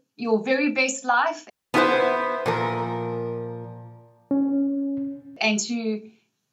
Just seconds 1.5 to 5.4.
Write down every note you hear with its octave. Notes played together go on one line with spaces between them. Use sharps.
B3 C#4 E4 F4 B4 C5
A#2 F3 A#4
C#4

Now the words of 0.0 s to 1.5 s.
your very best life